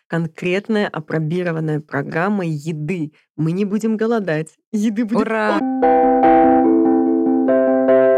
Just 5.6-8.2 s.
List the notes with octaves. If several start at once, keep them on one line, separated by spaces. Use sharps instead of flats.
C4
E4 B4 E5 G5
C4
E4 B4 E5 G5
C4
E4 A4
C4
E4 A4
C4
G4 C5 E5
C4
G4 C5 E5